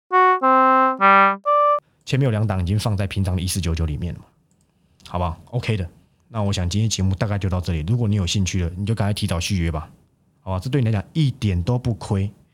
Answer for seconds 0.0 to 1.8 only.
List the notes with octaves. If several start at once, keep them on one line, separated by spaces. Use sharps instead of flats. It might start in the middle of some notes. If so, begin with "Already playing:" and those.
F#4
C4
G3
D5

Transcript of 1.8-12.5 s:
前面有两档已经放在平常的一四九九里面了，好不好？OK 的，那我想今天节目大概就到这里。如果你有兴趣了，你就赶快提早续约吧，哦？这对你来讲一点都不亏。